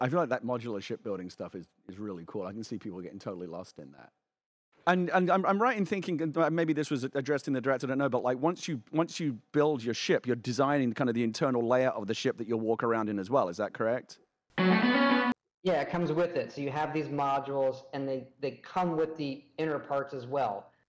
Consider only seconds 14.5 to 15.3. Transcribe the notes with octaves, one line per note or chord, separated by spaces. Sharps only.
F#3
A3
B3
C#4
B3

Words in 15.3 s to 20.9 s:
Yeah, it comes with it. So you have these modules, and they they come with the inner parts as well.